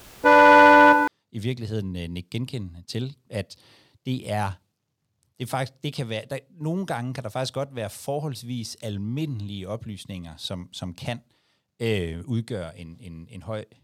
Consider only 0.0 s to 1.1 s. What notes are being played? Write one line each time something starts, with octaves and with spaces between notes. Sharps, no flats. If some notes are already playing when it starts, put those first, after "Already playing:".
D4 B4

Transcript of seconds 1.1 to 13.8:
i virkeligheden øh, ikke genkende til, at det er det, er faktisk, det kan være, der, nogle gange kan der faktisk godt være forholdsvis almindelige oplysninger, som, som kan øh, udgøre en, en, en høj